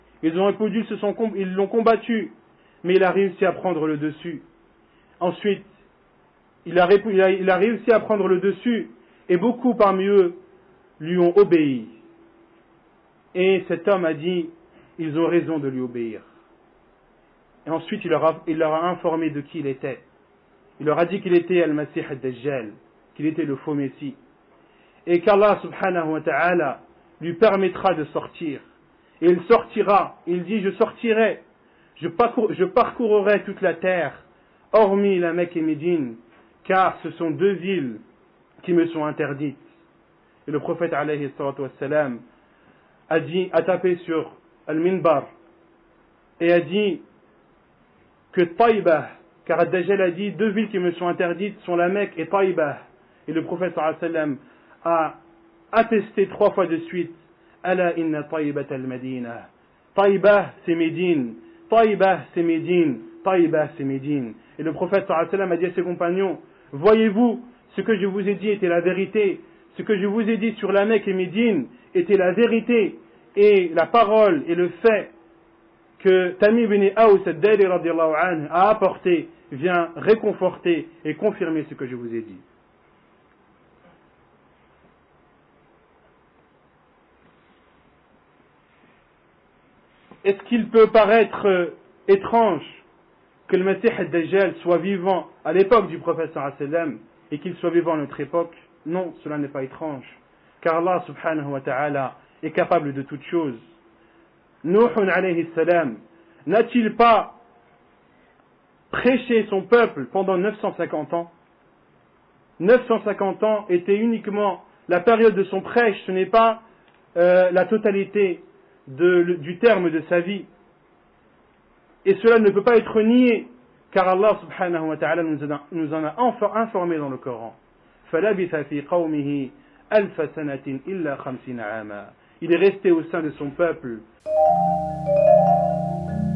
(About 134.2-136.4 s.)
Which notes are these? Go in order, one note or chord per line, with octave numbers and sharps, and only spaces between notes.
D#2 D#5
G5
D3 F3 F5
G5
D#2 F5
D3 F3
D#2 D5
D#5
D3 F3 F5
G5
D#2 F5
D3 F3
F2
D3 F3 G#3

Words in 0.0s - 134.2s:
Ils ont répondu ils l'ont combattu, mais il a réussi à prendre le dessus. Ensuite, il a, réussi à prendre le dessus et beaucoup parmi eux lui ont obéi. Et cet homme a dit ils ont raison de lui obéir. Et ensuite, il leur a informé de qui il était. Il leur a dit qu'il était Al-Masih al-Dajjal, qu'il était le faux Messie. Et qu'Allah subhanahu wa ta'ala lui permettra de sortir. Et il sortira. Il dit, je sortirai. Je, parcourrai toute la terre, hormis la Mecque et Médine, car ce sont deux villes qui me sont interdites. Et le prophète alayhi wassalam, a dit, a tapé sur Al-Minbar et a dit que Taïba, car Ad-Dajjal a dit deux villes qui me sont interdites sont la Mecque et Taïba. Et le prophète sallam a attesté trois fois de suite Ala inna Taïba al-Madina. Taïba c'est Médine. Taïba c'est Médine. Taïba c'est Médine. Et le prophète sallam a dit à ses compagnons Voyez-vous, ce que je vous ai dit était la vérité. Ce que je vous ai dit sur la Mecque et Médine était la vérité. Et la parole et le fait que Tamim ibn Aous al a apporté vient réconforter et confirmer ce que je vous ai dit. Est-ce qu'il peut paraître euh, étrange que le Messie al-Dajjal soit vivant à l'époque du prophète sallam et qu'il soit vivant à notre époque? Non, cela n'est pas étrange. Car Allah subhanahu wa ta'ala est capable de toutes choses. Nuh alayhi salam, n'a-t-il pas prêché son peuple pendant 950 ans 950 ans était uniquement la période de son prêche, ce n'est pas euh, la totalité du terme de sa vie. Et cela ne peut pas être nié, car Allah subhanahu wa ta'ala nous, en a informé dans le Coran. Il est resté au sein de son peuple